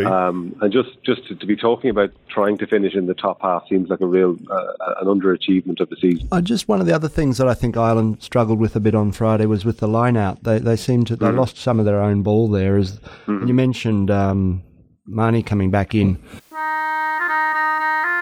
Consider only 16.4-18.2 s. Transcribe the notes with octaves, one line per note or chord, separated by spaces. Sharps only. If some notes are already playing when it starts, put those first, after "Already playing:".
D#4
F4
D#4
D#4
D#4
F4